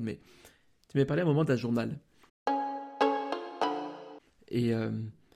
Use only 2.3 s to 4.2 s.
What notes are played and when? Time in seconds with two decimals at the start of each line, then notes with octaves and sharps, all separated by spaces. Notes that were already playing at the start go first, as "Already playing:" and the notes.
2.47 C#4
3.01 C#4 A4 C#5
3.32 F4
3.61 D3 F3 B5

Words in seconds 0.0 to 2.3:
Mais tu m'avais parlé à un moment d'un journal.